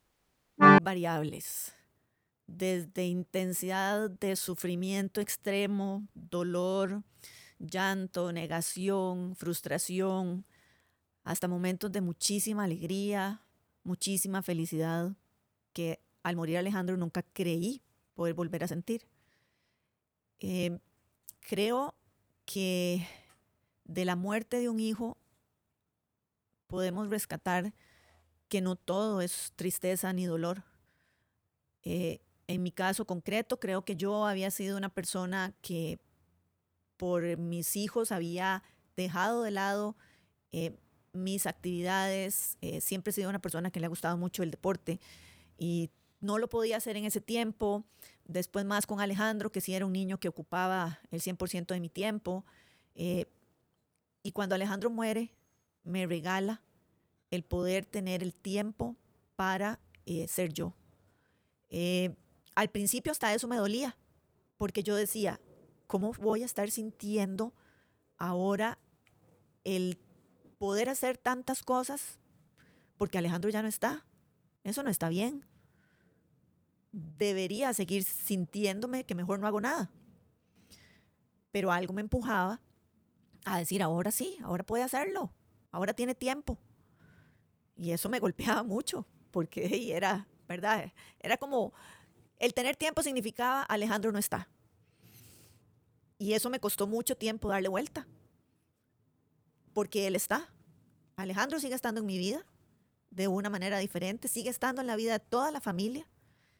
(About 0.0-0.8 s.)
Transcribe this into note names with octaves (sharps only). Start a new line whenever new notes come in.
D3 G3 D4 G4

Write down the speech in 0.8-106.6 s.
variables, desde intensidad de sufrimiento extremo, dolor, llanto, negación, frustración, hasta momentos de muchísima alegría, muchísima felicidad, que al morir Alejandro nunca creí poder volver a sentir. Eh, creo que de la muerte de un hijo podemos rescatar que no todo es tristeza ni dolor. Eh, en mi caso concreto, creo que yo había sido una persona que por mis hijos había dejado de lado eh, mis actividades. Eh, siempre he sido una persona que le ha gustado mucho el deporte y no lo podía hacer en ese tiempo. Después más con Alejandro, que sí era un niño que ocupaba el 100% de mi tiempo. y cuando Alejandro muere, me regala el poder tener el tiempo para eh, ser yo. Eh, al principio hasta eso me dolía, porque yo decía, ¿cómo voy a estar sintiendo ahora el poder hacer tantas cosas? Porque Alejandro ya no está. Eso no está bien. Debería seguir sintiéndome que mejor no hago nada. Pero algo me empujaba a decir, ahora sí, ahora puede hacerlo, ahora tiene tiempo. Y eso me golpeaba mucho, porque era, ¿verdad? Era como, el tener tiempo significaba, Alejandro no está. Y eso me costó mucho tiempo darle vuelta, porque él está. Alejandro sigue estando en mi vida de una manera diferente, sigue estando en la vida de toda la familia.